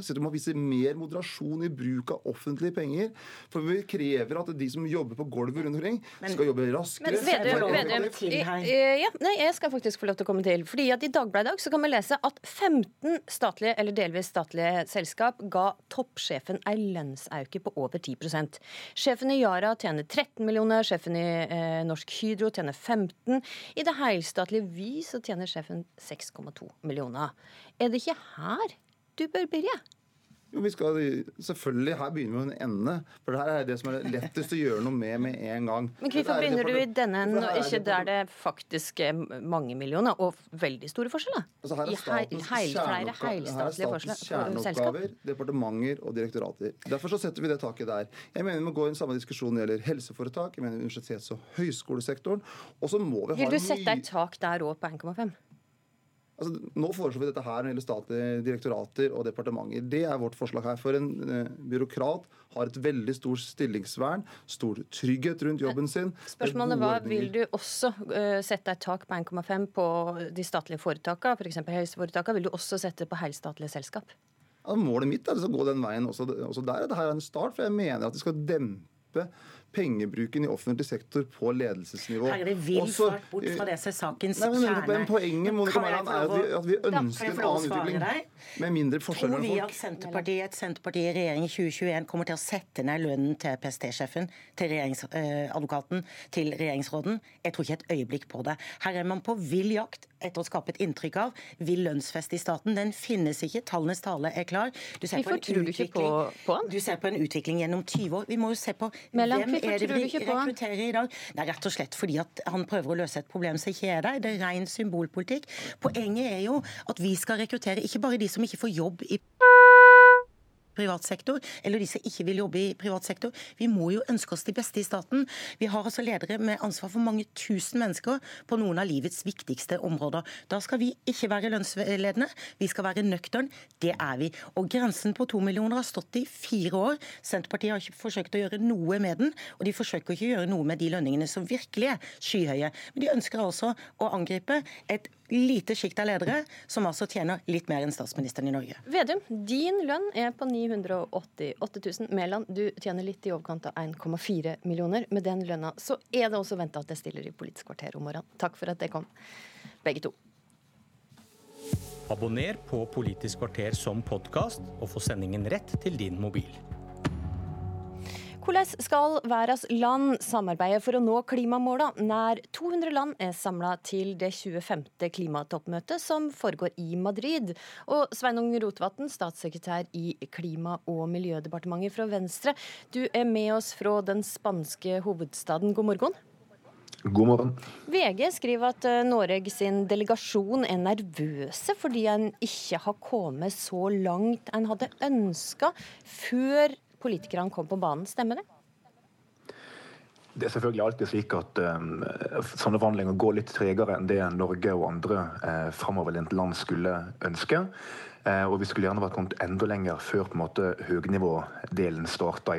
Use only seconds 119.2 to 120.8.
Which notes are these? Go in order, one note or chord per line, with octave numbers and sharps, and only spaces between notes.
B4